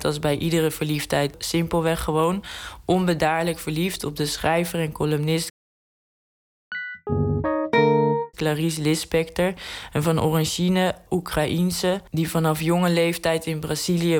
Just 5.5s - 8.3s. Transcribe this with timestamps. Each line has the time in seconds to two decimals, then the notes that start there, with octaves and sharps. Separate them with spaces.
6.72 F#6 B6
7.07 G1 D#2 G#4
7.44 D#4 C#5 D#5
7.73 D3 A3 A#4